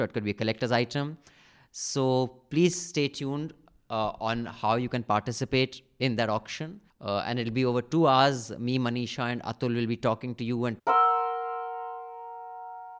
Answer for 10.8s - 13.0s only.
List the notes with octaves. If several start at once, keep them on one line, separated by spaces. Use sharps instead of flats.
A#4 F#5 C6 E6